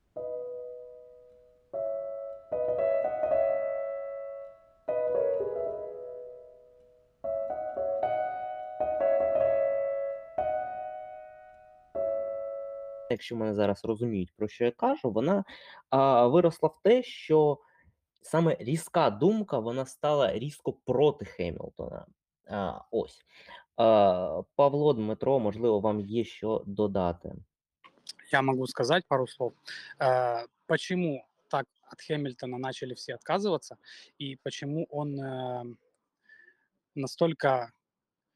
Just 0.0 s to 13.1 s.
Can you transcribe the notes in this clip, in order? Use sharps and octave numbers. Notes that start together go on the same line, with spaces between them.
B4 D#5
C#5 E5
B4 D#5
D#5
C#5 E5
D#5 F#5
D#5
C#5 E5
B4 D#5
B4
A#4 C#5
G#4 B4
E5
B4 D#5
C#5 E5
D#5 F#5
C#5 E5
D#5 F#5
D#5 F#5
C#5 E5
C#5 E5
D#5
C#5 E5
D#5 F#5
C#5 E5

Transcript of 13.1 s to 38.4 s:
якщо мене зараз розуміють, про що я кажу, вона а, виросла в те, що саме різка думка вона стала різко проти Хемілтона. А, ось. А, Павло Дмитро, можливо, вам є що додати. Я могу сказать пару слов. Э, Почему так от Хэмилтона начали все отказываться, и почему он э, настолько